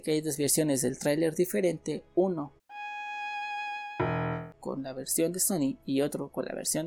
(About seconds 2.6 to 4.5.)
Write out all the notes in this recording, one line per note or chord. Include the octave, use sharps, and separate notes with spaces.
G#5
E1